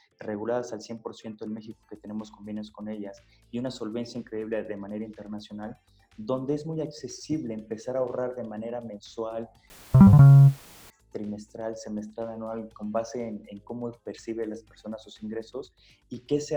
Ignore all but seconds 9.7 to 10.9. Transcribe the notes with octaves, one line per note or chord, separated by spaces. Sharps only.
C3
G3
G#2
D3
C#3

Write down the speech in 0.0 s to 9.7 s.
reguladas al 100% en México, que tenemos convenios con ellas y una solvencia increíble de manera internacional, donde es muy accesible empezar a ahorrar de manera mensual,